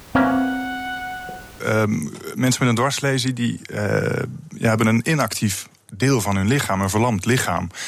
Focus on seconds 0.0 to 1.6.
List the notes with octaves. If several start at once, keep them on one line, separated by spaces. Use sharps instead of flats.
E3 A#3 C4 C#4 F#5